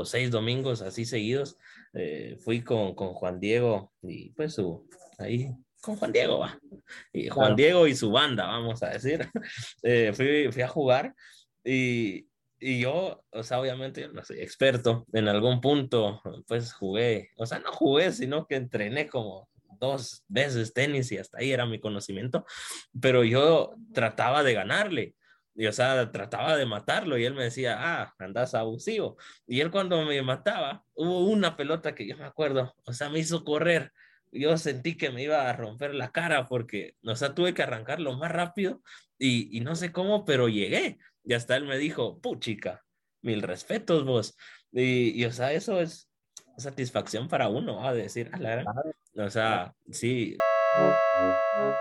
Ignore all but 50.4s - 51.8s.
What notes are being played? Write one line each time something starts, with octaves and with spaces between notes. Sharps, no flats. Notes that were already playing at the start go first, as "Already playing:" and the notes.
Already playing: C#5 E5
D3 F#3
F#2
C#3 G#3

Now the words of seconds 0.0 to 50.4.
o seis domingos así seguidos, eh, fui con, con, Juan Diego y pues su, ahí con Juan Diego va. Y Juan claro. Diego y su banda, vamos a decir. Eh, fui, fui a jugar y, y yo, o sea, obviamente yo no soy experto, en algún punto pues jugué, o sea, no jugué, sino que entrené como dos veces tenis y hasta ahí era mi conocimiento, pero yo trataba de ganarle. Y, o sea, trataba de matarlo y él me decía, ah, andas abusivo. Y él cuando me mataba, hubo una pelota que yo me acuerdo, o sea, me hizo correr. Yo sentí que me iba a romper la cara porque, o sea, tuve que arrancarlo más rápido y, y no sé cómo, pero llegué. Y hasta él me dijo, puchica, mil respetos vos. Y, y, o sea, eso es satisfacción para uno, a decir, a la o sea, sí,